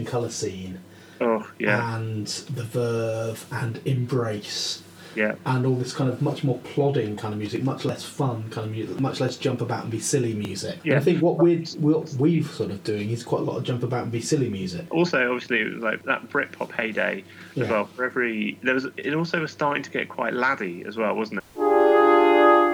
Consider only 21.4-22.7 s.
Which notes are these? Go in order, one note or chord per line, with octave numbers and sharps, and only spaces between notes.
D4 F4 G4 G#4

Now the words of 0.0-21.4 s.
Colour Scene Oh yeah, and The Verve and Embrace yeah, and all this kind of much more plodding kind of music, much less fun kind of music, much less jump about and be silly music. And Yeah. I think what we're, what we've sort of doing is quite a lot of jump about and be silly music. also obviously it was like that Britpop heyday Yeah. as well. For every there was, it also was starting to get quite laddie as well, wasn't